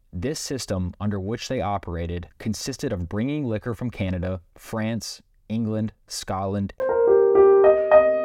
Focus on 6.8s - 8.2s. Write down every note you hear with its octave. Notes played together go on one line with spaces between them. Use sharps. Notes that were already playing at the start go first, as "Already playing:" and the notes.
Already playing: C5
A#4
G4
G4
D#5
D#5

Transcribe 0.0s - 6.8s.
This system, under which they operated, consisted of bringing liquor from Canada, France, England, Scotland,